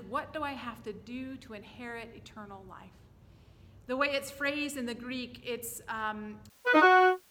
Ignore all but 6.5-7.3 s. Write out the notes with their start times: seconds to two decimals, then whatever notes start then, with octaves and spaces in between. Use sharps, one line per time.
6.66 B4
6.74 D#4
6.82 F#4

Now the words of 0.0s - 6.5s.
What do I have to do to inherit eternal life? The way it's phrased in the Greek, it's, um,